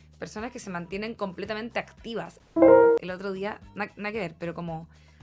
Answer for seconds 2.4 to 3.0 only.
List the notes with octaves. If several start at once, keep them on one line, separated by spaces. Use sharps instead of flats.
E4
C5
A#4